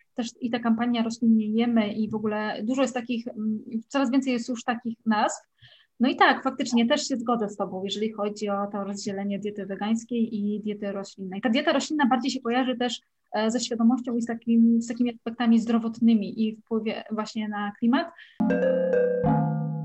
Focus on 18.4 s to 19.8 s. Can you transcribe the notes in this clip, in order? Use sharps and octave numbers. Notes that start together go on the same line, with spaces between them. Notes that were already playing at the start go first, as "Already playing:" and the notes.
Already playing: F#3 A3 C4
B4
C5
B4
D#3 A3 C4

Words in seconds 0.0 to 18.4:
też i ta kampania roślinnie jemy i w ogóle dużo jest takich, mm, coraz więcej jest już takich nazw. No i tak, faktycznie też się zgodzę z Tobą, jeżeli chodzi o to rozdzielenie diety wegańskiej i diety roślinnej. Ta dieta roślinna bardziej się kojarzy też ze świadomością i z, takim, z takimi aspektami zdrowotnymi i wpływie właśnie na klimat,